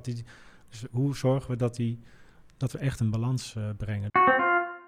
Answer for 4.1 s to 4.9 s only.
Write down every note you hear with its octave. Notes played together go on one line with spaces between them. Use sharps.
F#4
C4
F4